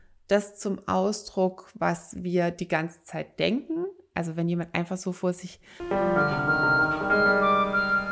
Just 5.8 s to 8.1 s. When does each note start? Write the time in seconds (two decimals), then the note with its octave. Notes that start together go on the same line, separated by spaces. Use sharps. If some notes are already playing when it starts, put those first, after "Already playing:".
Already playing: F4
5.91 G3
6.00 F3
6.16 D3 F6
6.31 C3
6.47 D#3 F6
6.63 C3
6.79 D#3
7.01 G3
7.10 G#3 F6
7.26 G3
7.42 D6
7.73 F6